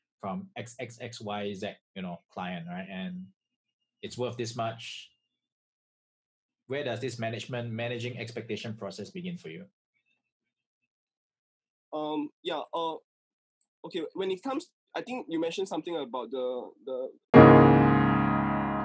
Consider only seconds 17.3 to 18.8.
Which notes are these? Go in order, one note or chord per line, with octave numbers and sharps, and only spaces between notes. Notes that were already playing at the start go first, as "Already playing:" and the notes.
C#2 G#2 C#3 E3 G#3 A#3